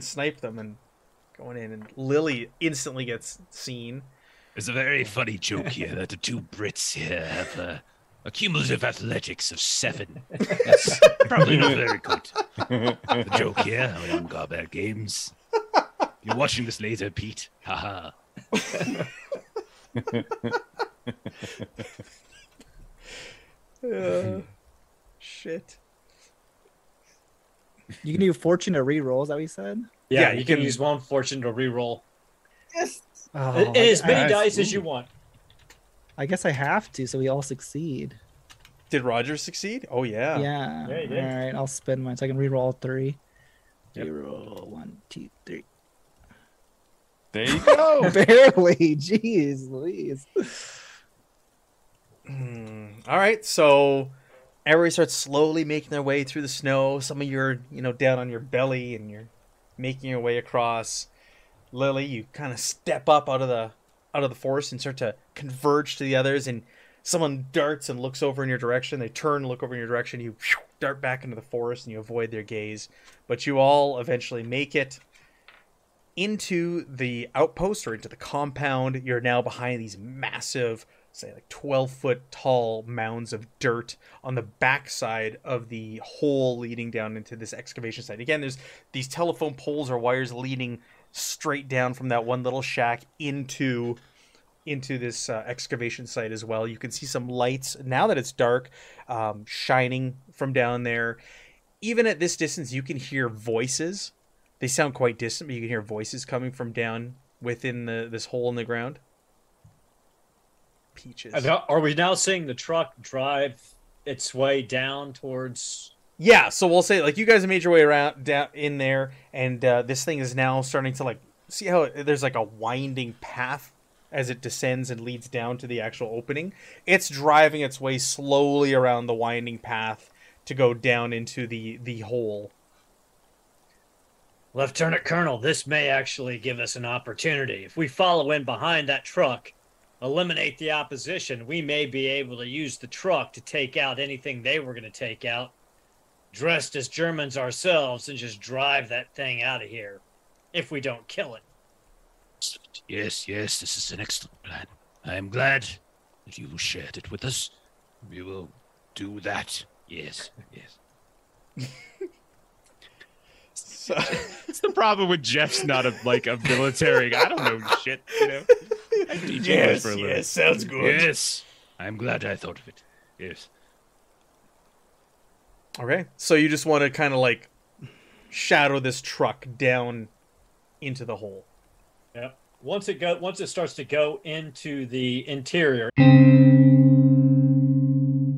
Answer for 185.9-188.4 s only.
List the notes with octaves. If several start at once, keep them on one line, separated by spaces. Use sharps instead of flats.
C#3 C4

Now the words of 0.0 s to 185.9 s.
snipe them and going in, and Lily instantly gets seen. There's a very funny joke here that the two Brits here have uh, a cumulative athletics of seven. That's probably not very good. The joke here on Garblag Games. You're watching this later, Pete. Haha. Uh, shit. You can do fortune to re-roll. Is that what you said? Yeah, Yeah, you, you can, can- use one fortune to re-roll. just Oh, And as many I- dice as you want. I guess I have to, so we all succeed. Did Roger succeed? Oh yeah. Yeah. Yeah. All right, I'll spend mine so I can re-roll all three. Yep. Reroll one, two, three. There you go. Barely. Jeez, Louise. Hmm. All right. So everybody starts slowly making their way through the snow. Some of you are, you know, down on your belly and you're making your way across. Lily, you kind of step up out of the out of the forest and start to converge to the others and someone darts and looks over in your direction. They turn, look over in your direction. You dart back into the forest and you avoid their gaze. But you all eventually make it into the outpost or into the compound. You're now behind these massive, say like 12 foot tall mounds of dirt on the backside of the hole leading down into this excavation site. Again, there's these telephone poles or wires leading straight down from that one little shack into into this uh, excavation site as well. You can see some lights now that it's dark, um, shining from down there. Even at this distance, you can hear voices. They sound quite distant, but you can hear voices coming from down within the this hole in the ground. Peaches. Are we now seeing the truck drive its way down towards? Yeah, so we'll say like you guys have made your way around down in there, and uh, this thing is now starting to like see how it, there's like a winding path as it descends and leads down to the actual opening. It's driving its way slowly around the winding path to go down into the the hole. Lieutenant Colonel, this may actually give us an opportunity. If we follow in behind that truck, eliminate the opposition, we may be able to use the truck to take out anything they were going to take out, dressed as Germans ourselves, and just drive that thing out of here if we don't kill it. Yes, yes, this is an excellent plan. I am glad that you shared it with us. We will do that. Yes, yes. So, It's the problem with Jeff's not a like a military. I don't know shit. You know. I do too much for a living. sounds Yes, I'm glad I thought of it. Yes. Okay, so you just want to kind of like shadow this truck down into the hole. Yep. Once it go, once it starts to go into the interior,